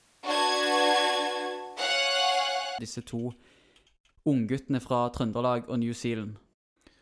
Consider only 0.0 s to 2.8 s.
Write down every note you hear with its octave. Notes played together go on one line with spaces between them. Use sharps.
D4 F#4 B4 A5 G#6
C#5 F5 F#5 G#5 F#6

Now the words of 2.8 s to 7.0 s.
disse to ungguttene fra Trøndelag og New Zealand?